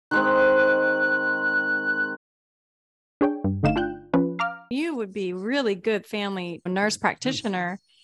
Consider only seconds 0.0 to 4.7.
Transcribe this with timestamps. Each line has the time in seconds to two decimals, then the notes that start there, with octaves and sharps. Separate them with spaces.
0.11 D#3 G#3 C4 F#6
3.21 D4 G#4 C#5 G5
3.44 G2
3.63 G1 D3 A3 D#4 F5 E7
3.76 D4 F4 G5 F#6 G6
4.14 F3 C#4 B4
4.39 F5 A#5 D6 F6